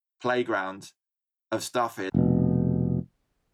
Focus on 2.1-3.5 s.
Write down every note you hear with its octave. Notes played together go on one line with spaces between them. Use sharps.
F1 B2